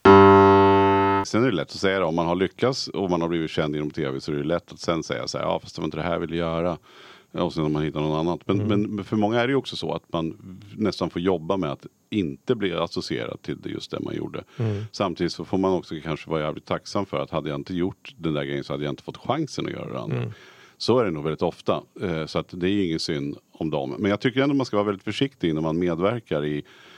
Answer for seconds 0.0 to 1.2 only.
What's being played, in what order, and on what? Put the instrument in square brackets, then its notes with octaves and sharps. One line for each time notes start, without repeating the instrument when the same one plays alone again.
[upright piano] G2